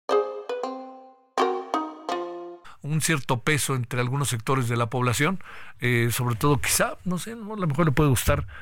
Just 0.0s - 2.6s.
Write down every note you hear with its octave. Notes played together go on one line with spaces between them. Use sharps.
G#4 C5 D5
B4
C4
C4 F#4 A#4
D#4
F3 F4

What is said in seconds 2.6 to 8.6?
un cierto peso entre algunos sectores de la población, eh, sobre todo quizá, no sé, a lo mejor le puede gustar